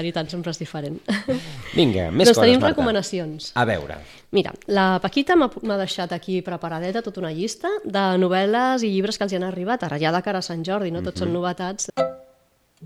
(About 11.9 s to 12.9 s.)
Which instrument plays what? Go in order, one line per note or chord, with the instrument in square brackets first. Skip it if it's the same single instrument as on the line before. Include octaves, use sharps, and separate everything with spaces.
[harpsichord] C4 C5 E5